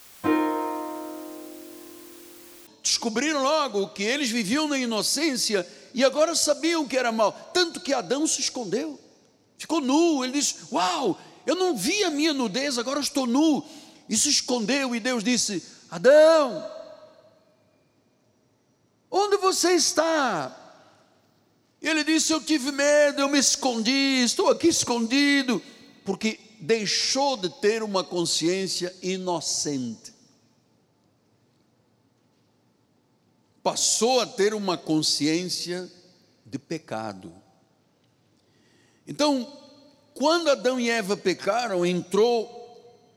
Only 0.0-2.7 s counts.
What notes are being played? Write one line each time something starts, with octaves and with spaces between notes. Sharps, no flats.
C4 D#4 F4 A#4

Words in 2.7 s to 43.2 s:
descobriram logo que eles viviam na inocência e agora sabiam que era mal. Tanto que Adão se escondeu, ficou nu. Ele disse: Uau, eu não vi a minha nudez, agora estou nu. E se escondeu, e Deus disse: Adão, onde você está? Ele disse: Eu tive medo, eu me escondi, estou aqui escondido, porque deixou de ter uma consciência inocente. passou a ter uma consciência de pecado. Então, quando Adão e Eva pecaram, entrou